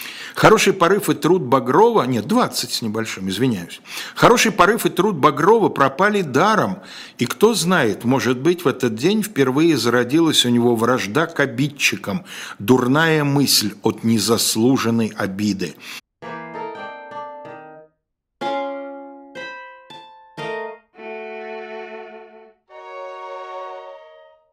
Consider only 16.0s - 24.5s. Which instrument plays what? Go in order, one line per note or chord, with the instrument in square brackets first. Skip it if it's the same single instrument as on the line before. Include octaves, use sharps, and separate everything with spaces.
[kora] E3 A#3 B4 C5
D#4 A4 A#4
C4 D4 G5
D4
D#3
[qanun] C#4 F4 C6 D6
C5 B5
A5
A3 A#4 D#5 F5
[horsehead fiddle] A3 F#4
[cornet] F#4 [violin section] A#4 C#5 [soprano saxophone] D#5 [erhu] A#5